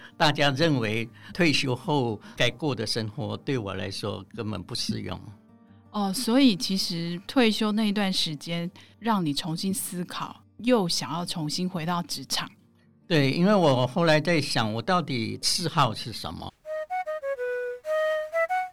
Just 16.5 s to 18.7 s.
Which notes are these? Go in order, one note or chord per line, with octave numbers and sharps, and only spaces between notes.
D#5
F#5
D#5
C#5
B4
D#5
E5
F#5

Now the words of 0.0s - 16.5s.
大家认为退休后该过的生活，对我来说根本不适用。哦，所以其实退休那一段时间，让你重新思考，又想要重新回到职场。对，因为我后来在想，我到底嗜好是什么？